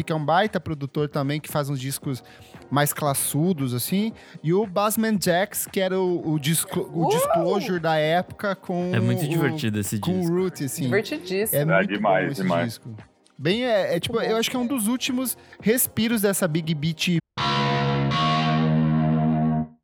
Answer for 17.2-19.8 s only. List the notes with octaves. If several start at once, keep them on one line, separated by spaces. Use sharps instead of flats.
C#2
D#2